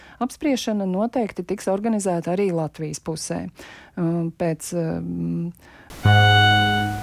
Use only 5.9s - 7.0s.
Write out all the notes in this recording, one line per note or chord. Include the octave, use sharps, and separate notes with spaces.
G#2 F#5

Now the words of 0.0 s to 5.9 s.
apspriešana noteikti tiks organizēta arī Latvijas pusē. Pēc mm,